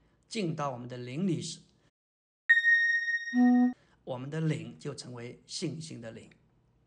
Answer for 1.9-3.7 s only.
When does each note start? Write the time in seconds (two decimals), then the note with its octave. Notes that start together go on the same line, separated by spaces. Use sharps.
2.49 A#6
3.34 B3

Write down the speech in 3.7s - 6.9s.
我们的灵就成为信心的灵。